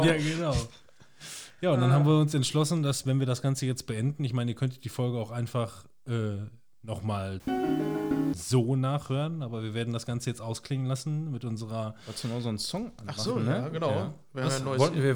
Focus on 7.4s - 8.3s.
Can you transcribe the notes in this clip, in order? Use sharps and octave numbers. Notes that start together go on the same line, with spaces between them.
C4 F#4
D#3
C#4
G#3
D#3
D#3 C#4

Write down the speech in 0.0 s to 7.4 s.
Ja, genau. Ja, und dann haben wir uns entschlossen, dass, wenn wir das Ganze jetzt beenden, ich meine, ihr könntet die Folge auch einfach äh, nochmal